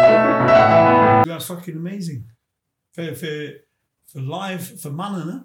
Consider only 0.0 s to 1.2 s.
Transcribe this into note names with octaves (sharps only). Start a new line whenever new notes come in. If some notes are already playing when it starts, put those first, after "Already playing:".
Already playing: B2 E5
A3
C#4
B2
E5
A2 F#5
E3 E5
B3
A2